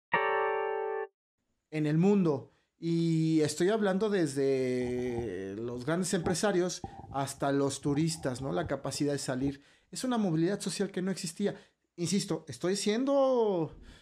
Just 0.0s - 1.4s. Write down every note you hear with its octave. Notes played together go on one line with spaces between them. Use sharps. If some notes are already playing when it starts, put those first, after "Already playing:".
G4 A4 C#5 D5 A#5